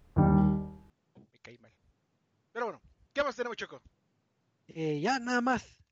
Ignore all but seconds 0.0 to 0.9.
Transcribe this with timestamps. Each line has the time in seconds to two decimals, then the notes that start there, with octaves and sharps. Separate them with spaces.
0.16 D#2 D#3 G3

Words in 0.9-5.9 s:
Me cae mal. Pero bueno, ¿qué más tenemos, Choco? Eh, ya, nada más.